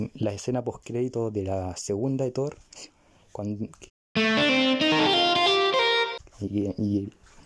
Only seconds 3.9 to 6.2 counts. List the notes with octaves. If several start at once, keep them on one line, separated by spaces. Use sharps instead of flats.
A3
D4
C4
D#4
A#4
A4
G4
F4
F4
G4
C5
A#4